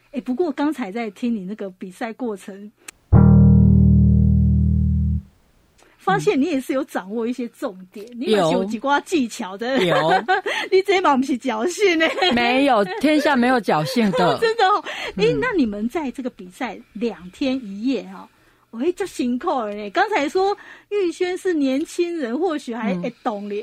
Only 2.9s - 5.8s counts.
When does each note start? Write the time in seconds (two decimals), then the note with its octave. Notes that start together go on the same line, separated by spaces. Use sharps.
3.12 D#2 A#2 D#3 G3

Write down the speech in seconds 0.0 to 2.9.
哎，不过刚才在听你那个比赛过程。